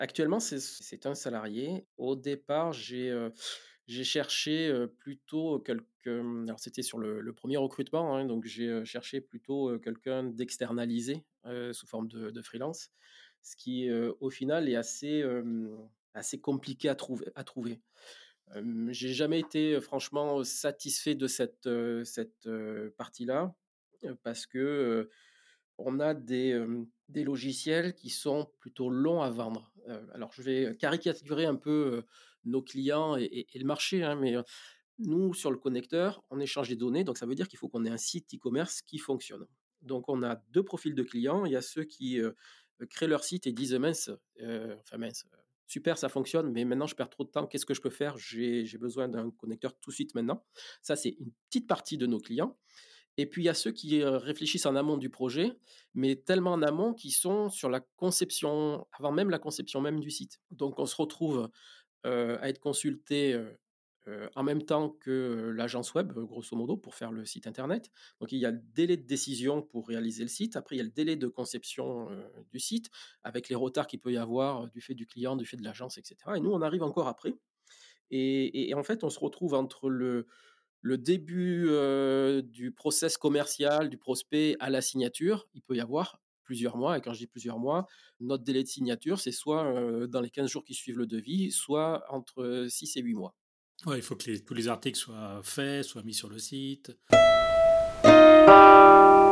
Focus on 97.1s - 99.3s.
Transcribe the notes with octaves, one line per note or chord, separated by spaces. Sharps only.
E5
D#4 F4 D#5
G3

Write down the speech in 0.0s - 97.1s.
Actuellement, c'est un salarié. Au départ, j'ai, j'ai cherché, heu, plutôt hem, alors c'était sur le 1 recrutement, hein, donc j'ai, heu, cherché plutôt, heu, quelqu'un d'externalisé, sous forme de freelance. Ce qui, au final est assez, hem, assez compliqué à trouver à trouver. Hem, j'ai jamais été, franchement satisfait de cette, cette, partie-là, parce que, on a des, logiciels qui sont plutôt longs à vendre. Alors je vais caricaturer un peu, nos clients et le marché, hein, mais, nous sur le connecteur, on échange des données, donc ça veut dire qu'il faut qu'on ait un site e-commerce qui fonctionne. Donc on a 2 profils de clients. Il y a ceux qui, créent leur site et disent: «Mince, mince, heu, super ça fonctionne, mais maintenant je perds trop de temps, qu'est-ce que je peux faire? J'ai besoin d'un connecteur tout de suite maintenant». Ça, c'est une petite partie de nos clients et puis il y a ceux qui, heu, réfléchissent en amont du projet, mais tellement en amont qu'ils sont sur la conception, avant même la conception même du site. Donc on se retrouve, heu, à être consultés, heu heu, en même temps que l'agence web, grosso modo, pour faire le site internet. Donc il y a le délai de décision pour réaliser le site. Après, il y a le délai de conception, du site, avec les retards qu'il peut y avoir du fait du client, du fait de l'agence et cetera et nous, on arrive encore après et en fait, on se retrouve entre le le début, heu, du process commercial, du prospect à la signature. Il peut y avoir plusieurs mois et quand je dis plusieurs mois, notre délai de signature, c'est soit, heu, dans les 15 jours qui suivent le devis, soit entre 6 et 8 mois. Ouais, il faut que les tous les articles soient faits, soient mis sur le site,